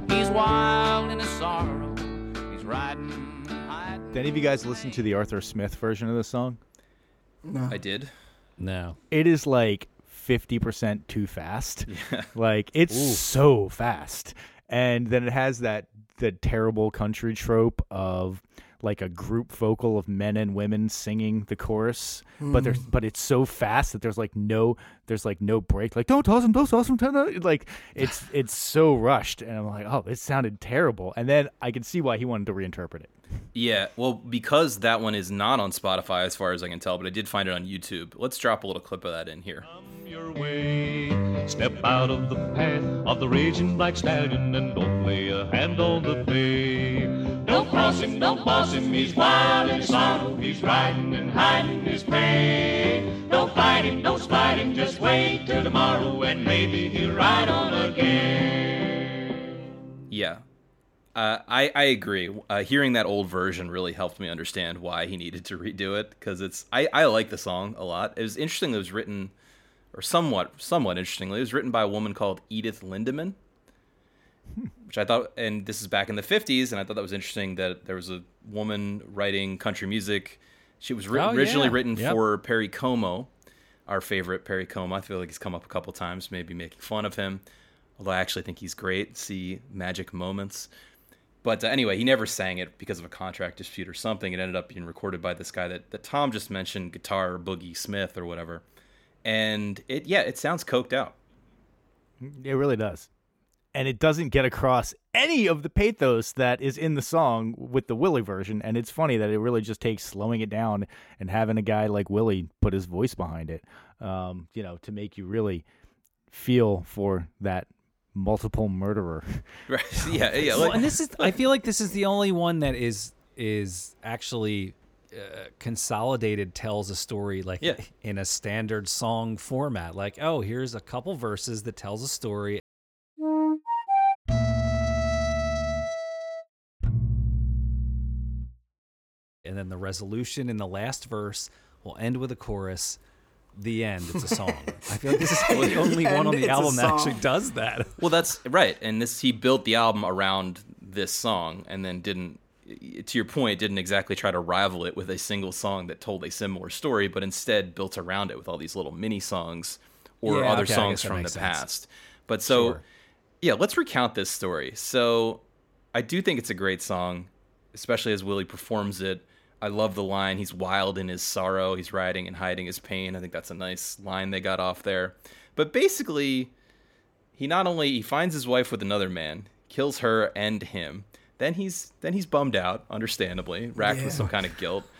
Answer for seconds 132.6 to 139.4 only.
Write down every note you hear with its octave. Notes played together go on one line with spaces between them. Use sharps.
D#4
A#5
G5
D2 A#2 E5
B1 A2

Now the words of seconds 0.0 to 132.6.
He's wild in his sorrow. He's riding. hiding Did any of you guys listen to the Arthur Smith version of this song? No. I did. No. It is like fifty percent too fast. Yeah. Like it's so fast, and then it has that the terrible country trope of like a group vocal of men and women singing the chorus, but there's hmm. but it's so fast that there's like no there's like no break. Like don't toss him, don't toss him, don't toss him." like it's it's so rushed, and I'm like, oh, it sounded terrible. And then I can see why he wanted to reinterpret it. Yeah, well, because that one is not on Spotify as far as I can tell, but I did find it on YouTube. Let's drop a little clip of that in here. Your way. Step out of the path of the raging black stallion and don't lay a hand on the bay. Don't cross him, don't boss him, he's wild in his he's riding and hiding his prey. Don't fight him, don't spite him, just wait till tomorrow and maybe he'll ride on again. Yeah. Uh, I, I agree. Uh, hearing that old version really helped me understand why he needed to redo it because it's I, I like the song a lot. It was interesting. It was written, or somewhat somewhat interestingly, it was written by a woman called Edith Lindeman. which I thought, and this is back in the 50s, and I thought that was interesting that there was a woman writing country music. She was ri- Oh, originally yeah. written Yep. for Perry Como, our favorite Perry Como. I feel like he's come up a couple times, maybe making fun of him, although I actually think he's great. See Magic Moments. But uh, anyway, he never sang it because of a contract dispute or something. It ended up being recorded by this guy that, that Tom just mentioned, Guitar Boogie Smith or whatever. And it, yeah, it sounds coked out. It really does. And it doesn't get across any of the pathos that is in the song with the Willie version. And it's funny that it really just takes slowing it down and having a guy like Willie put his voice behind it, um, you know, to make you really feel for that multiple murderer. Right? Yeah, yeah. Well, Like, and this is I feel like this is the only one that is is actually uh, consolidated tells a story like Yeah. in a standard song format like oh here's a couple verses that tells a story